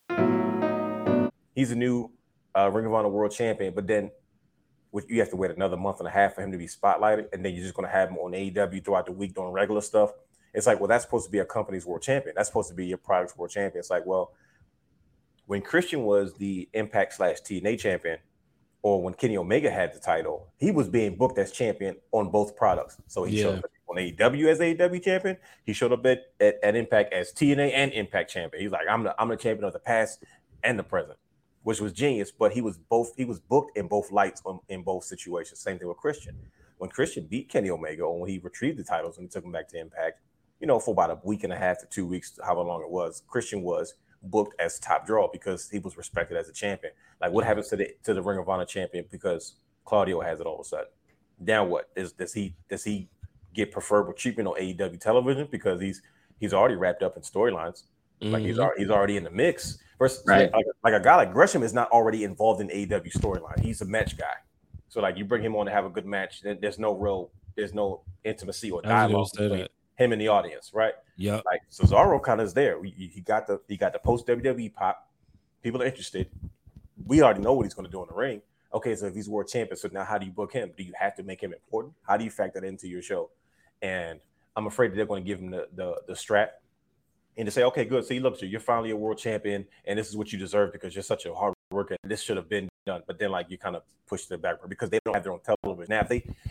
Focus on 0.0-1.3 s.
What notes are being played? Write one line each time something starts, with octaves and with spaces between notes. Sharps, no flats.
F4
A2 F#3 B3 E4
D#4
A2 F#3 B3 D4